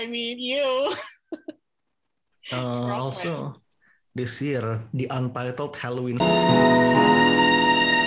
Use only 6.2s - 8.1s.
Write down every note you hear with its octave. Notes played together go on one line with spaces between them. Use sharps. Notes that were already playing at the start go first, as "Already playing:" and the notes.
Already playing: D3 F3 G#3 B3 E4 A#5
B2 G#3 B3 E4
E3 G#3 B3 D4 F4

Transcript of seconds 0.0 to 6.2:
mean you. Uh, also this year the Untitled Halloween